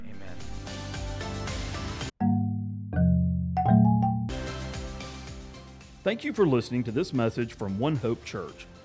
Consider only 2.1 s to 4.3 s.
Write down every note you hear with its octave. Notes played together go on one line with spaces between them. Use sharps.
G#2 D#3 G3 A#3 F#5
E2 C3 F3
F#5
A#2 F#3 A3 G5
G#5
G5